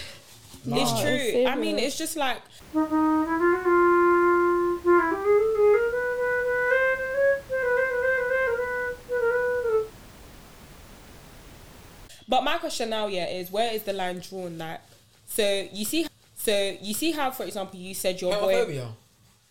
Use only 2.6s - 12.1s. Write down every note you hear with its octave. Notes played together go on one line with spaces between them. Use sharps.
D#4
D#4
E4
F4
F#4
F4
F4
E4
G4
G#4
A4
G#4
A#4
B4
B4
B4
C5
C5
C#5
C5
B4
C5
B4
C5
B4
C5
A#4
B4
B4
A#4
B4
A#4
A4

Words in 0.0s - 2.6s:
it's true. I mean, it's just like.